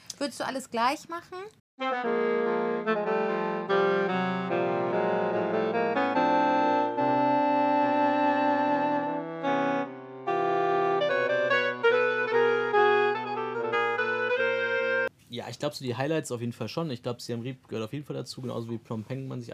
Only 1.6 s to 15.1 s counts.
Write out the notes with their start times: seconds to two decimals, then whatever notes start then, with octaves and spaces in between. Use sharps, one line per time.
1.79 C4
1.92 B3
2.03 F3 G#3 A#3
2.44 F3
2.85 F3 A3
2.94 G#3
3.04 G3 A3
3.27 F3
3.67 C3 F3 G3
4.08 C3 F#3
4.49 A#2 F3 G3
4.91 F3 F#3 G#3
5.32 A2 F#3 G#3
5.52 G3 A3
5.74 A2 G#3 A#3
5.94 B3 C#4
6.14 F3 C4 D4
6.56 A#2
6.96 C3 C4 D4
7.38 C3
7.79 B2
8.21 B2
8.61 E3
9.02 E3
9.43 C3 B3 C#4
9.85 C3
10.26 E3 F4 G4
10.67 C3
10.99 D5
11.08 B2 B4 C#5
11.28 C5 D5
11.49 B2 B4 C#5
11.82 A#4
11.90 B2 A4 B4
12.27 A4
12.31 B2 G#4 A#4
12.72 B2 F#4 G#4
13.14 B2 A4
13.25 G#4
13.34 G4 A4
13.55 A#2 A#4
13.63 A4
13.71 G#4 A#4
13.96 A#2 A4 B4
14.29 B4
14.37 A#2 A#4 C5
14.78 A#2